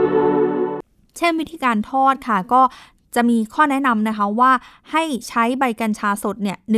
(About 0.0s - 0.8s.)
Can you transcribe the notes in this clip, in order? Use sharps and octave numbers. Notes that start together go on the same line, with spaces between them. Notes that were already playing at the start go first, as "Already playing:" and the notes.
Already playing: D3 F#3 B3 F#4 A4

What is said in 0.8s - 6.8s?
เช่นวิธีการทอดค่ะ ก็จะมีข้อแนะนำนะคะว่าให้ใช้ใบกัญชาสดเนี่ย